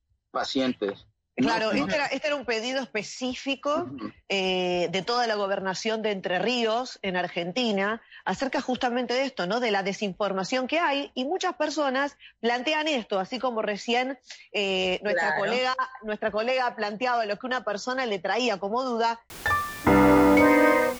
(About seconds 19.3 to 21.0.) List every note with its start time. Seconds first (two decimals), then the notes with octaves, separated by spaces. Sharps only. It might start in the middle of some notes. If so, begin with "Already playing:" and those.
19.46 D6 A6
19.87 C2 B3 D4
20.37 D#4 C5 D5 C#7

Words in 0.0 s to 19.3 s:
pacientes. Claro, este, era, este, era, un pedido específico eh, de toda la gobernación de Entre Ríos en Argentina acerca justamente de esto, ¿no? De la desinformación que hay y muchas personas plantean esto, así como recién eh, nuestra colega nuestra colega planteaba lo que una persona le traía como duda.